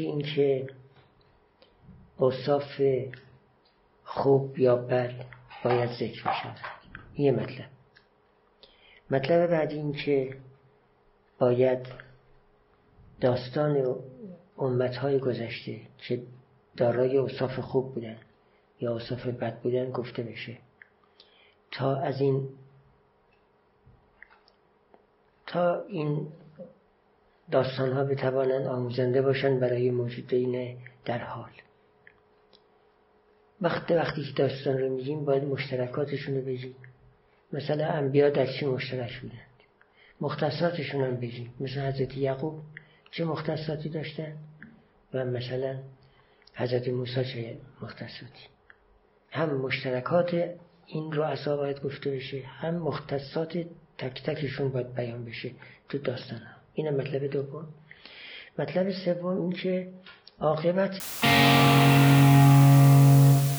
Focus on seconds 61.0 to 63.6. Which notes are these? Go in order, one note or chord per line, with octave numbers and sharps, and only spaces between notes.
C#3 A#3